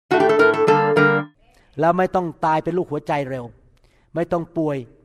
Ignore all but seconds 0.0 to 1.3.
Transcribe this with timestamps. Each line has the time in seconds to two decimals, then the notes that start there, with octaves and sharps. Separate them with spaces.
0.11 A2 A3 F#4
0.20 G4
0.29 A4
0.39 A2 A3 A#4
0.54 A4
0.67 D3 G3 A#3 A4
0.96 D3 G3 A#3 A#4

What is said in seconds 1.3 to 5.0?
แล้วไม่ต้องตายเป็นลูกหัวใจเร็วไม่ต้องป่วย